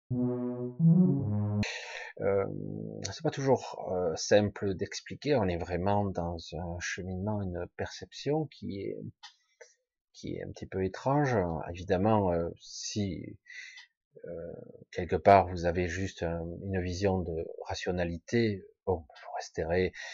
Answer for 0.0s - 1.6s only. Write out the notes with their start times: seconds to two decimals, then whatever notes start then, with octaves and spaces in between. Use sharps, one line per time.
0.11 B2
0.79 E3
0.93 F#3
1.05 C#3
1.19 G#2